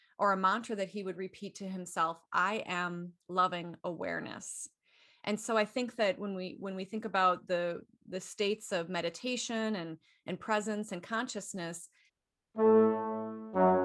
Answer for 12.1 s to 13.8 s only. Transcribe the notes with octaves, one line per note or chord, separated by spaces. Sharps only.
A2 A3
F#2 F#3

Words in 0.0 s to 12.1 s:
or a mantra that he would repeat to himself i am loving awareness. And so i think that when we when we think about the the states of meditation and and presence and consciousness